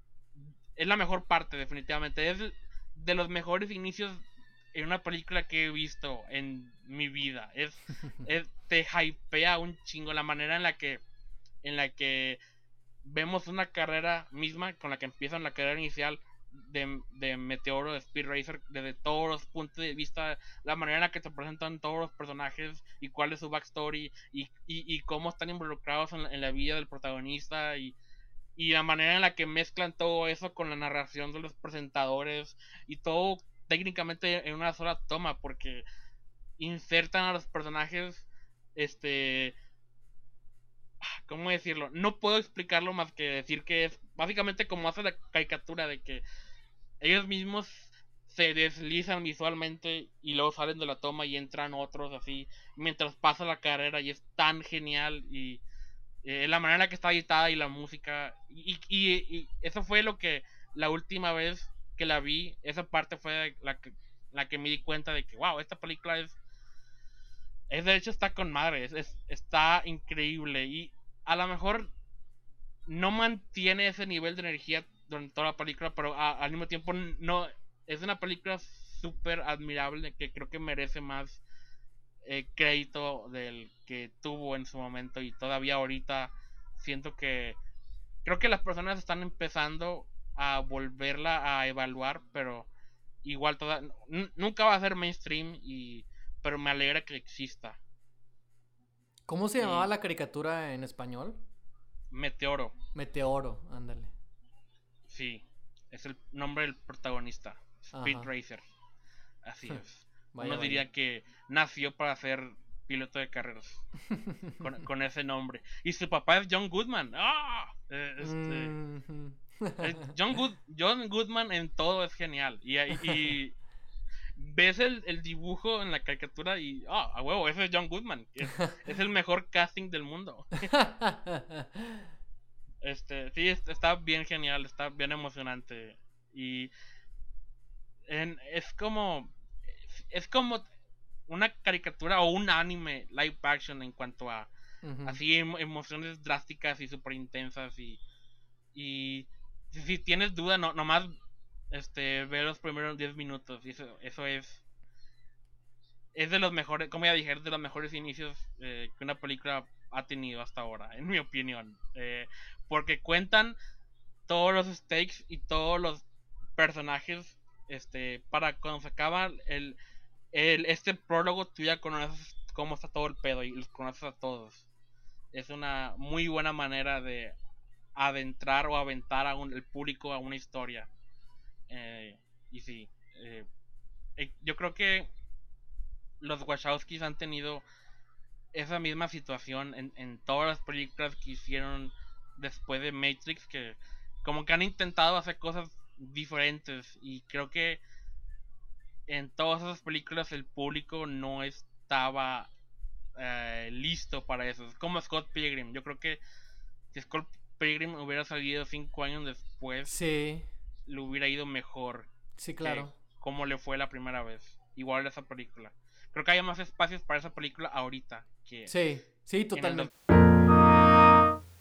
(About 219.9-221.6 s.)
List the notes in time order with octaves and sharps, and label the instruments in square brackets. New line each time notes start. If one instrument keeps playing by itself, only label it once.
[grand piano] F2 A#2 A#4
[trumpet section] A#3 D#4 D#6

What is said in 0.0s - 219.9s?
es la mejor parte definitivamente. Es de los mejores inicios en una película que he visto en mi vida. Es, es te hypea un chingo la manera en la que en la que vemos una carrera misma con la que empiezan la carrera inicial de, de, Meteoro, de Speed Racer, desde todos los puntos de vista, la manera en la que te presentan todos los personajes y cuál es su backstory y, y, cómo están involucrados en la, vida del protagonista y, y la manera en la que mezclan todo eso con la narración de los presentadores y todo técnicamente en una sola toma porque insertan a los personajes este ¿cómo decirlo? No puedo explicarlo más que decir que es básicamente como hace la caricatura de que ellos mismos se deslizan visualmente y luego salen de la toma y entran otros así mientras pasa la carrera y es tan genial y eh, la manera que está editada y la música. Y, y, eso fue lo que la última vez que la vi esa parte fue la que, la que me di cuenta de que wow esta película es es de hecho está con madre, es, está increíble y a lo mejor no mantiene ese nivel de energía durante toda la película, pero al mismo tiempo no es una película súper admirable que creo que merece más eh, crédito del que tuvo en su momento y todavía ahorita siento que creo que las personas están empezando a volverla a evaluar, pero igual toda, nunca va a ser mainstream y pero me alegra que exista. ¿Cómo se llamaba la caricatura en español? Meteoro. Meteoro, ándale. Sí, es el nombre del protagonista, Speed Racer. Así es. Uno diría que nació para ser piloto de carreras con, ese nombre. Y su papá es John Goodman. ¡Ah! Eh, este, John, John Goodman en todo es genial. Y, y ves el, dibujo en la caricatura y, ah, a huevo, ese es John Goodman. Es, el mejor casting del mundo. este, sí, está bien genial, está bien emocionante. Y es como, es como una caricatura o un anime live action en cuanto a así emociones drásticas y súper intensas y, y si, tienes duda no nomás este, ver los primeros 10 minutos. Y eso, eso es. Es de los mejores, como ya dije, de los mejores inicios eh, que una película ha tenido hasta ahora, en mi opinión. Eh, porque cuentan todos los stakes y todos los personajes. Este, para cuando se acaba el, el, este prólogo, tú ya conoces cómo está todo el pedo y los conoces a todos. Es una muy buena manera de adentrar o aventar a un, el público a una historia. Eh, y sí, eh, eh, yo creo que los Wachowskis han tenido esa misma situación en, en todas las películas que hicieron después de Matrix, que como que han intentado hacer cosas diferentes y creo que en todas esas películas el público no estaba listo para eso. Es como Scott Pilgrim. Yo creo que si Scott Pilgrim hubiera salido cinco años después, sí le hubiera ido mejor. Sí, claro. Como le fue la primera vez. Igual esa película. Creo que hay más espacios para esa película ahorita que sí, sí, totalmente.